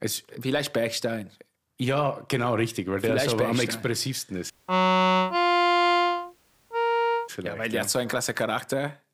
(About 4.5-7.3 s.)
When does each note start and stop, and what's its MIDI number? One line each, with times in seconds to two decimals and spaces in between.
4.70 5.25 54
5.33 6.27 65
6.73 7.21 70